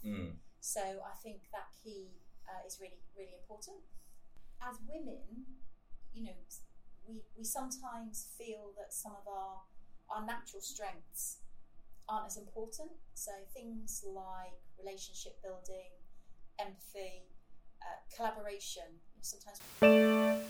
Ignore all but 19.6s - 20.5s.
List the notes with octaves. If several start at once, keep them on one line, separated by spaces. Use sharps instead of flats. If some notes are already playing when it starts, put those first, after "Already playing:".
A3 D5 E7